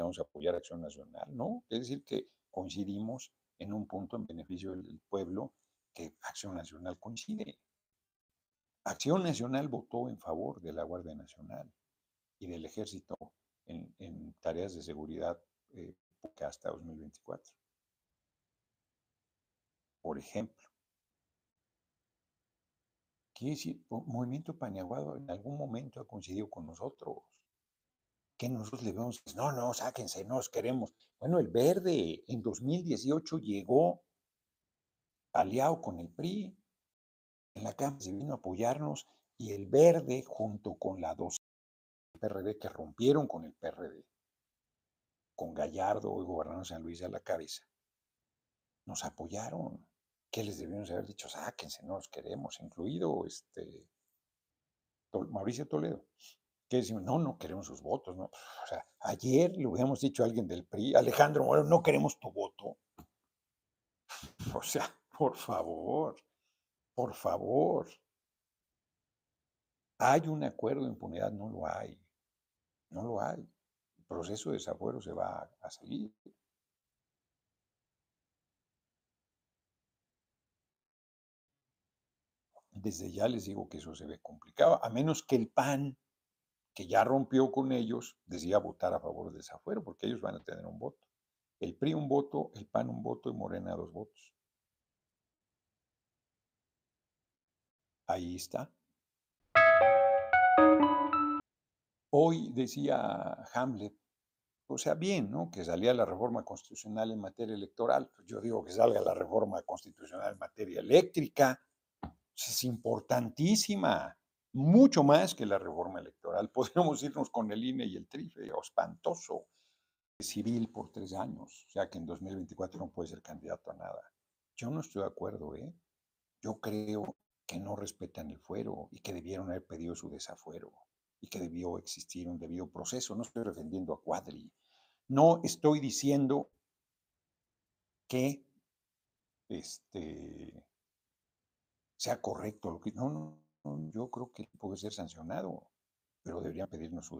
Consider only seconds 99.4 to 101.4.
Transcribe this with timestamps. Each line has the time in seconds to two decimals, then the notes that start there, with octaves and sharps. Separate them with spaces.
99.55 E5 D#6 E6 G#6 C#7
99.81 C#5 G5
100.33 F#5
100.58 D#4 C#5 D#6
100.80 D4 B5
101.13 E6